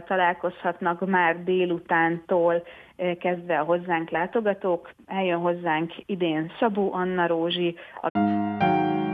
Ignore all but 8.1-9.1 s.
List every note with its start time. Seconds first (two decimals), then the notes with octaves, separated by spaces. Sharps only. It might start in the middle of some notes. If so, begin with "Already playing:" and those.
8.15 G#2 F5
8.61 D#3 F#3 F5 G5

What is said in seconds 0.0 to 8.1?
találkozhatnak már délutántól kezdve a hozzánk látogatók. Eljön hozzánk idén Szabó Anna Rózsi, a